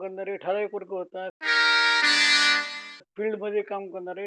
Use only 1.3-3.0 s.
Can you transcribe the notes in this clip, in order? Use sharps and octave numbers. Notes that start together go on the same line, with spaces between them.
D#4 G4 A#4 C#5
G#3 B3 D4